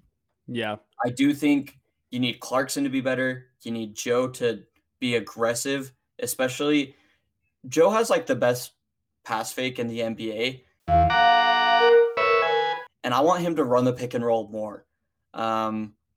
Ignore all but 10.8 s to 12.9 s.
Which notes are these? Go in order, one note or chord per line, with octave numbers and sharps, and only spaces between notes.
E2 F5
F#5 A#5 D6
A#4
B4 C#5 E5
B4 G#5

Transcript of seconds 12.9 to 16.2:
and I want him to run the pick and roll more. Um,